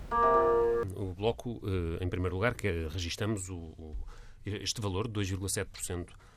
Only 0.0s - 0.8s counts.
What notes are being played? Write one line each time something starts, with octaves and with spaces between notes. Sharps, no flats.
A#3
C3
A#2